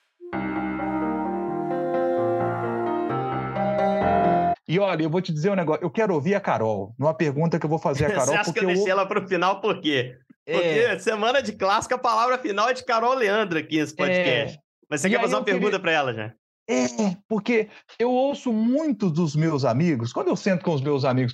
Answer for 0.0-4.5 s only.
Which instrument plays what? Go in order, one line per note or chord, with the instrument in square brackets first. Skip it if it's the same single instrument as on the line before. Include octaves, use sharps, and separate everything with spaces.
[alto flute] F4
[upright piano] C2 [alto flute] D#4
[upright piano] C2
[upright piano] G3 [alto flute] D#4
[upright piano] A#3
[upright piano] G3 [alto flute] F4
[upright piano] D#3
C4
C4
A#2
A#1
A#3
D#4
[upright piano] C3 [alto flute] A#4
[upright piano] C2
[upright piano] G3 [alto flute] D#5
[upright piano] G3
[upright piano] F1 [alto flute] F5
[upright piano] F3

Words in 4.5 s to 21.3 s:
E olha, eu vou te dizer um negócio. Eu quero ouvir a Carol. Numa pergunta que eu vou fazer a Carol. Você acha que eu deixei eu... ela para o final por quê? Porque é... semana de clássico, a palavra final é de Carol Leandro aqui nesse podcast. É... Mas você e quer fazer uma queria... pergunta para ela já? É, porque eu ouço muitos dos meus amigos, quando eu sento com os meus amigos